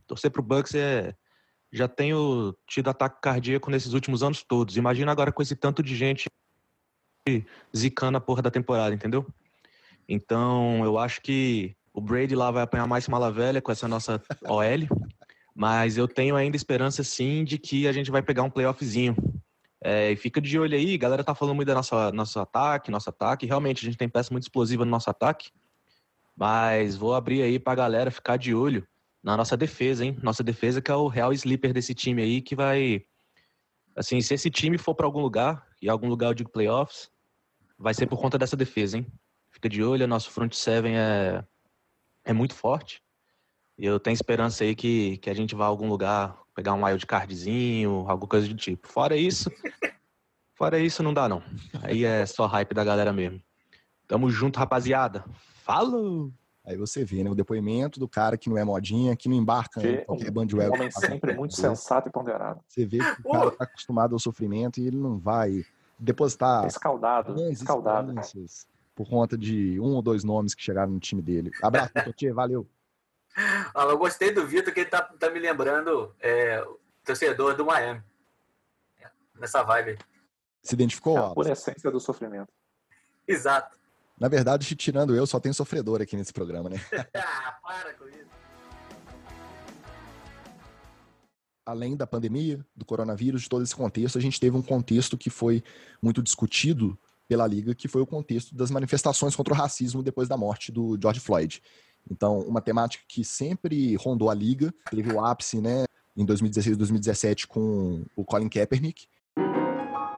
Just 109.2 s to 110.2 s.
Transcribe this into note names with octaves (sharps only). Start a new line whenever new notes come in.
D#3 F#3 G3
A#3 B3 C#4 D#4 C5
G#5
G#5 C#6 D#6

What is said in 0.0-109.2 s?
Torcer pro Bucks é, já tenho tido ataque cardíaco nesses últimos anos todos. Imagina agora com esse tanto de gente zicando a porra da temporada, entendeu? Então, eu acho que o Brady lá vai apanhar mais mala velha com essa nossa OL, mas eu tenho ainda esperança sim de que a gente vai pegar um playoffzinho. É, e fica de olho aí, a galera tá falando muito do nosso, nosso ataque, nosso ataque. Realmente, a gente tem peça muito explosiva no nosso ataque. Mas vou abrir aí pra galera ficar de olho na nossa defesa, hein? Nossa defesa que é o real sleeper desse time aí que vai assim, se esse time for para algum lugar, e algum lugar eu digo playoffs, vai ser por conta dessa defesa, hein? Fica de olho, nosso front seven é é muito forte. E eu tenho esperança aí que, que a gente vá a algum lugar pegar um wild cardzinho, alguma coisa do tipo. Fora isso, fora isso não dá não. Aí é só hype da galera mesmo. Tamo junto, rapaziada. Falou! Aí você vê, né, o depoimento do cara que não é modinha, que não embarca em qualquer bandwagon. Um homem sempre muito sensato e ponderado. Você vê que o cara está acostumado ao sofrimento e ele não vai depositar... Escaldado, escaldado. Por conta de um ou dois nomes que chegaram no time dele. Abraço, Totier, valeu. Eu gostei do Vitor, que ele tá, tá me lembrando é, o torcedor do Miami. Nessa vibe. Se identificou? É a pura essência do sofrimento. Exato. Na verdade, tirando eu, só tem sofredor aqui nesse programa, né? ah, para com isso. Além da pandemia, do coronavírus, de todo esse contexto, a gente teve um contexto que foi muito discutido pela Liga, que foi o contexto das manifestações contra o racismo depois da morte do George Floyd. Então, uma temática que sempre rondou a Liga, teve o ápice né, em 2016 e 2017 com o Colin Kaepernick,